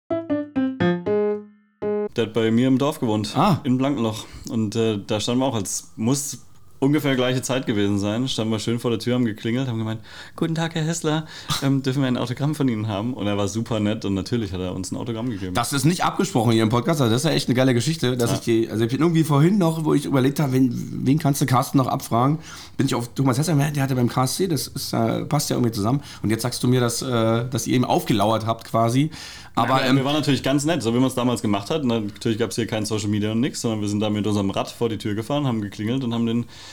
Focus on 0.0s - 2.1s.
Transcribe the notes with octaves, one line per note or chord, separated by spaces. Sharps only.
E4
D4
C4
F3
G#3
G#3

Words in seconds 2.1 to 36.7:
Der hat bei mir im Dorf gewohnt. Ah. In Blankenloch. Und äh, da standen wir auch, als muss ungefähr gleiche Zeit gewesen sein. Standen wir schön vor der Tür, haben geklingelt, haben gemeint, guten Tag, Herr Hessler, ähm, dürfen wir ein Autogramm von Ihnen haben? Und er war super nett und natürlich hat er uns ein Autogramm gegeben. Das ist nicht abgesprochen hier im Podcast, also das ist ja echt eine geile Geschichte, dass ich die, also ich bin irgendwie vorhin noch, wo ich überlegt habe, wen, wen kannst du Carsten noch abfragen, bin ich auf Thomas Hesser, der hatte beim KSC, das ist, äh, passt ja irgendwie zusammen und jetzt sagst du mir, dass, äh, dass ihr ihm aufgelauert habt quasi, aber Aber ähm, wir waren natürlich ganz nett, so wie man es damals gemacht hat. Natürlich gab es hier kein Social Media und nichts, sondern wir sind da mit unserem Rad vor die Tür gefahren, haben geklingelt und haben den